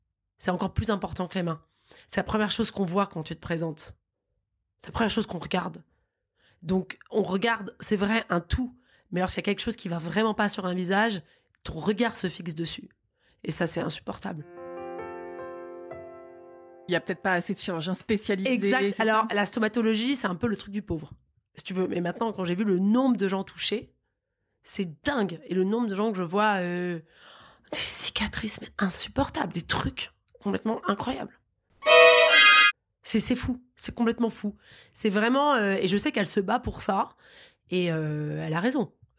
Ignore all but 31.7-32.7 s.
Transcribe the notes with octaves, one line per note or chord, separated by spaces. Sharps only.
B4 D#5 E5 C#6 D#6
D#6 F6 G6 G#6 B6 C7